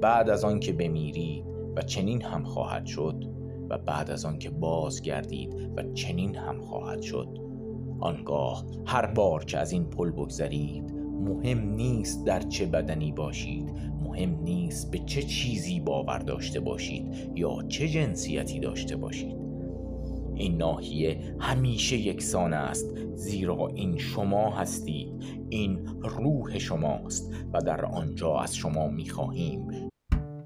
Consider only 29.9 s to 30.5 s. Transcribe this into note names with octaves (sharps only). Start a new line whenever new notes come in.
D3